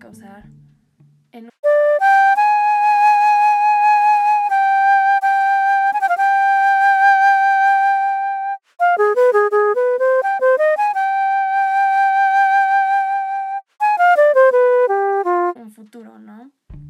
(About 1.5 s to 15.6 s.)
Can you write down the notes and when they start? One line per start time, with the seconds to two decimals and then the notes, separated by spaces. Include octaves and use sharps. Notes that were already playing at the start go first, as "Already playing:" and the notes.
1.64 D5
2.00 G5
2.36 G#5
4.50 G5
5.22 G5
5.93 G#5
6.01 G5
6.09 F5
6.18 G5
8.80 F5
8.98 G#4
9.16 B4
9.33 G#4
9.51 G#4
9.75 B4
9.99 C5
10.23 G5
10.41 C5
10.58 D#5
10.77 G#5
10.94 G5
13.81 G#5
13.98 F5
14.17 D5
14.35 C5
14.52 B4
14.89 G4
15.24 F4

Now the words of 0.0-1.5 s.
causar en